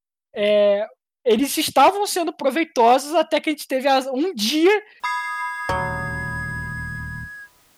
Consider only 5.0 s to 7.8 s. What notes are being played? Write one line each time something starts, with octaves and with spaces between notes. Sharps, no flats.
B5 D#6 G#6 C7
D#1 D2 F#3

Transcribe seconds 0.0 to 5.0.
é, eles estavam sendo proveitosos até que a gente teve um dia